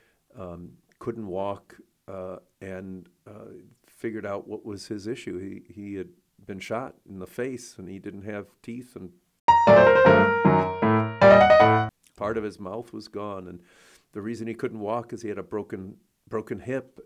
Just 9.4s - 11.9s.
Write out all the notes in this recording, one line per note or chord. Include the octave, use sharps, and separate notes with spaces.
A#5
A#2 F#3 A3 D5
C5
A#4
C5
G2 F#3 A3 A#4
F#2 D#3 F#3
A2 A3
A#2 G3 A#3 D5
D#5
F#5
D#5
A2 A3 F#5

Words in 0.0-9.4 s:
um, couldn't walk, uh, and uh, figured out what was his issue. He, he had been shot in the face and he didn't have teeth, and